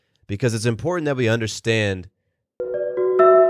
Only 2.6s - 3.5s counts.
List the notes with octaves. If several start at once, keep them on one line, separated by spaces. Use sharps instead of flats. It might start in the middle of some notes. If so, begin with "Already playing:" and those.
Already playing: F#4 B4
D5
F#4
F#4 E5 E6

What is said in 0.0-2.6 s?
because it's important that we understand